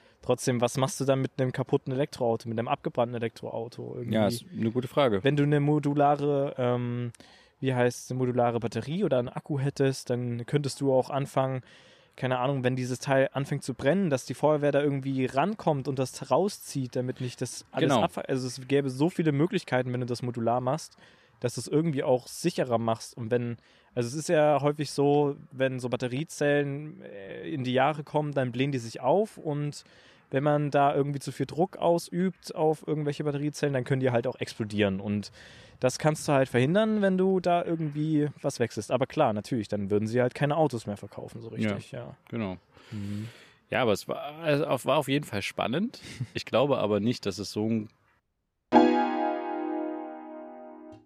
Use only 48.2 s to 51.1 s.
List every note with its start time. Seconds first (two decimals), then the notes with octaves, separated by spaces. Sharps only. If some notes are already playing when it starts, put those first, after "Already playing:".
48.72 B3 D#4 F4 G4 G#5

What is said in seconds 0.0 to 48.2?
trotzdem, was machst du dann mit einem kaputten Elektroauto, mit einem abgebrannten Elektroauto? Irgendwie? ja, ist eine gute Frage. wenn du eine modulare, ähm, wie heißt eine modulare Batterie oder einen Akku hättest, dann könntest du auch anfangen, keine Ahnung, wenn dieses Teil anfängt zu brennen, dass die Feuerwehr da irgendwie rankommt und das rauszieht, damit nicht das alles Genau. abfällt. Also es gäbe so viele Möglichkeiten, wenn du das modular machst, dass du es irgendwie auch sicherer machst. Und wenn, also es ist ja häufig so, wenn so Batteriezellen äh, in die Jahre kommen, dann blähen die sich auf und wenn man da irgendwie zu viel Druck ausübt auf irgendwelche Batteriezellen, dann können die halt auch explodieren. Und das kannst du halt verhindern, wenn du da irgendwie was wechselst. Aber klar, natürlich, dann würden sie halt keine Autos mehr verkaufen, so richtig, ja. Genau. Ja, aber es war, also auf- war auf jeden Fall spannend. Ich glaube aber nicht, dass es so ein